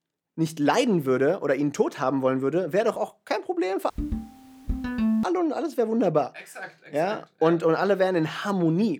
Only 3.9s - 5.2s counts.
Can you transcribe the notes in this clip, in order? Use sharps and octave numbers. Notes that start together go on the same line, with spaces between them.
D4
C4
C4
B3
A3